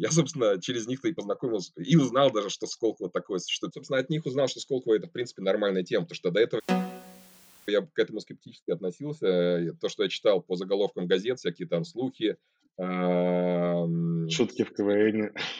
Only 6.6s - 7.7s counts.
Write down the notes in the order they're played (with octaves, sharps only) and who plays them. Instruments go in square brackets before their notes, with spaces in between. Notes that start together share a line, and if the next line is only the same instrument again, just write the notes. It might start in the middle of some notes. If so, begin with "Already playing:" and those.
[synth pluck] F#3 B3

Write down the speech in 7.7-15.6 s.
я к этому скептически относился. То, что я читал по заголовкам газет, всякие там слухи, Шутки в КВН.